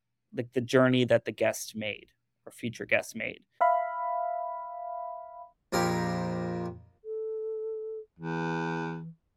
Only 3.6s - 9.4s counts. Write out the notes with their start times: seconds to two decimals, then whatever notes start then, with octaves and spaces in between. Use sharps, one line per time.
3.61 E5 F5 B5
5.73 A#1 F2 G4 A#4 C6
7.04 A4
8.19 E2 E3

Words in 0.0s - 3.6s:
like the journey that the guest made or future guest made.